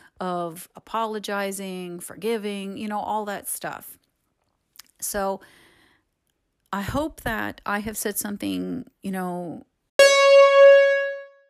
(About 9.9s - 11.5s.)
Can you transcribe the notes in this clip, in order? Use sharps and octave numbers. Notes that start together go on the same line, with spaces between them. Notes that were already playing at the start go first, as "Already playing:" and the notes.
C#5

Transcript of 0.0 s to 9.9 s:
of apologizing, forgiving, you know, all that stuff. So I hope that I have said something, you know,